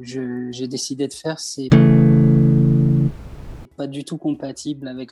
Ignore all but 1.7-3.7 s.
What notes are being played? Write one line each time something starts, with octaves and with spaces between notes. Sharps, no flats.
C#3 E3 A3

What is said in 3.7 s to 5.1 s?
pas du tout compatible avec